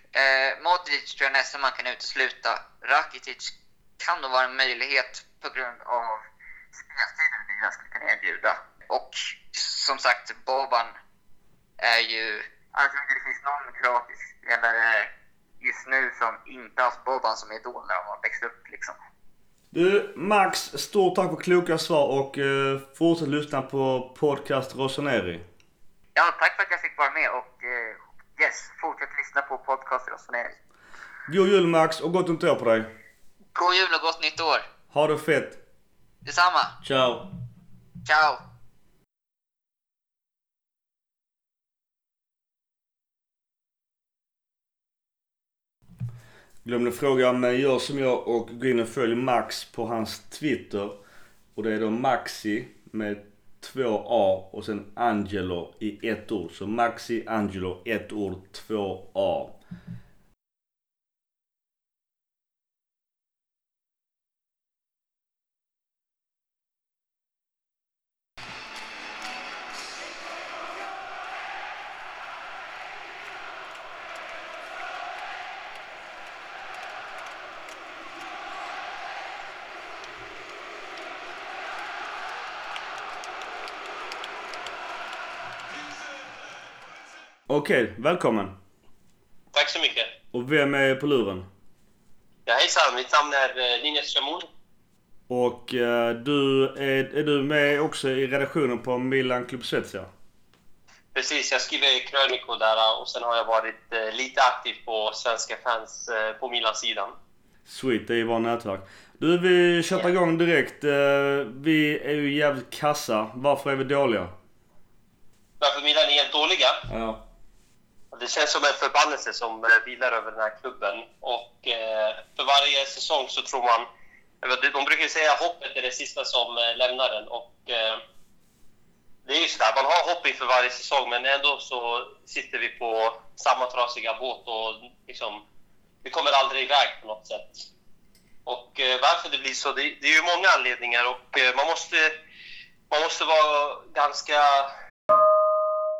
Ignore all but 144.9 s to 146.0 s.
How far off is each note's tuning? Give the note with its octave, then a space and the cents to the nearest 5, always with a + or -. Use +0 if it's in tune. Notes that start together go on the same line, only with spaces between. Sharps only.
D#5 +0 C6 +0 D#6 -20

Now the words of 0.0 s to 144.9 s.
Eh, Modric tror jag nästan man kan utesluta. Rakitic kan nog vara en möjlighet på grund av speltiden jag skulle kunna erbjuda. Och som sagt, Boban är ju... Jag tror inte det finns någon kroatisk spelare just nu som inte har Boban som idol när de har växt upp liksom. Du Max, stort tack för kloka svar och eh, fortsätt lyssna på podcast Rossoneri. Ja, tack för att jag fick vara med och eh, yes, fortsätt lyssna på podcast Rossoneri. God jul Max och gott nytt år på dig. God jul och gott nytt år! Ha det fett! Detsamma! Ciao! Ciao! Glömde fråga men gör som jag och gå in och följ Max på hans Twitter. Och det är då Maxi med två A och sen Angelo i ett ord. Så Maxi Angelo, ett ord, två A. Okej, välkommen. Tack så mycket. Och vem är på luren? Ja, hejsan, mitt namn är eh, Linus Shamoun. Och eh, du, är, är du med också i redaktionen på Milan Club Svezia? Precis, jag skriver krönikor där och sen har jag varit eh, lite aktiv på svenska fans eh, på Milan-sidan. Sweet, det är ju vårt nätverk. Du, vi köper igång direkt. Eh, vi är ju jävligt kassa. Varför är vi dåliga? Varför Milan är helt dåliga? Ja. Det känns som en förbannelse som vilar över den här klubben. Och eh, för varje säsong så tror man... De brukar ju säga att hoppet är det sista som eh, lämnar den. Och, eh, det är ju sådär, man har hopp inför varje säsong men ändå så sitter vi på samma trasiga båt och liksom, vi kommer aldrig iväg på något sätt. Och varför det blir så, det, det är ju många anledningar och man måste, man måste vara ganska...